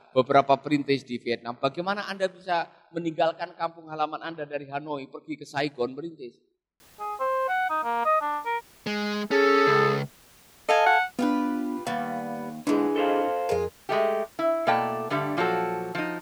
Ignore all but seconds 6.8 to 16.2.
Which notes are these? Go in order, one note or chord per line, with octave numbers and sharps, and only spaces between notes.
G#4
C5
F#5
D#4
A#3
D#5
D4
A#4
G#3
C#4 G#4 A4
C#2
A4 D#5 F5 G#5
F#5
B3 D4 F4 G4 B4
D#2 G3 B3 F5
G#2 D3 E3 G#3 D4 E4
A4 C5 F5
F2 G#3 F4 A#4
G#3 A3 G4
E4
B2 A3 A#3 D5 G5 A5
G2 D3 G3 A3
A#2 F3 F#3 F#4 A4
F3 D#4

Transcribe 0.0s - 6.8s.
beberapa perintis di Vietnam, bagaimana Anda bisa meninggalkan kampung halaman Anda dari Hanoi pergi ke Saigon merintis?